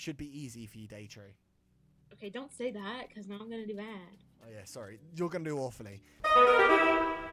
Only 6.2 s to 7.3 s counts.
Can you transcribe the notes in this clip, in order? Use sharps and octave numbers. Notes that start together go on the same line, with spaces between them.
D#5
B3
A#4
G4
E4